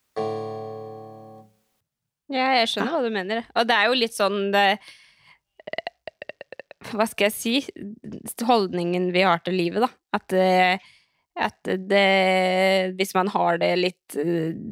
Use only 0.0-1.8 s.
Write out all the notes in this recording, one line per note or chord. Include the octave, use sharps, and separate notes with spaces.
A2 D3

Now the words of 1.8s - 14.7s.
Ja, jeg skjønner hva du mener. Og det er jo litt sånn det, Hva skal jeg si? Holdningen vi har til livet, da. At, eh, at det Hvis man har det litt eh,